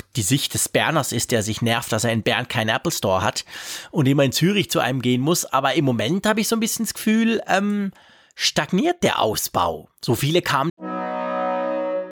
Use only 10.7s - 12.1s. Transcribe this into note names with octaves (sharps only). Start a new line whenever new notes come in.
F#3 B3 D#4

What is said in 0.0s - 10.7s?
die Sicht des Berners ist, der sich nervt, dass er in Bern keinen Apple Store hat und immer in Zürich zu einem gehen muss. Aber im Moment habe ich so ein bisschen das Gefühl, ähm, stagniert der Ausbau. So viele kamen